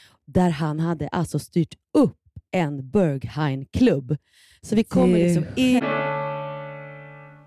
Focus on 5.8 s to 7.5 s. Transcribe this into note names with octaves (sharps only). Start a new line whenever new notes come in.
D3 A3 C#4 D4